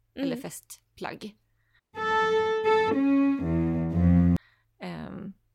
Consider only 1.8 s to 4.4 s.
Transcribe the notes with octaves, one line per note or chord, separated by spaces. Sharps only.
A4
A4
C#4
E2
F2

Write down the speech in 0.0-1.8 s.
Mm. Eller festplagg.